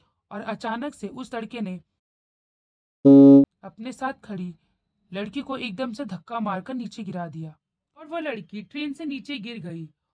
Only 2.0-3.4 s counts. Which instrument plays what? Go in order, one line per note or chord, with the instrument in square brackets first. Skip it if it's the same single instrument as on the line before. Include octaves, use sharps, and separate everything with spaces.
[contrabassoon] C#3